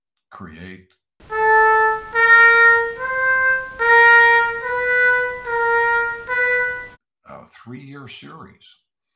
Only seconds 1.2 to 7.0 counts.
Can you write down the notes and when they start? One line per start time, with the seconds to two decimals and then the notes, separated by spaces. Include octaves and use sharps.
1.32 A4
2.15 A#4
2.98 C5
3.80 A#4
4.63 B4
5.46 A#4
6.29 B4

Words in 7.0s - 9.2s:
a three year series